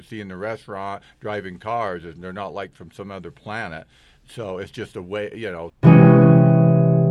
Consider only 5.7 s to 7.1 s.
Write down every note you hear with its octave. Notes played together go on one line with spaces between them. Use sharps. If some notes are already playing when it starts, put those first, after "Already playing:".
C3 E3 G#3 C#4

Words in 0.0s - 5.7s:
see in the restaurant driving cars, and they're not like from some other planet. So it's just a way, you know.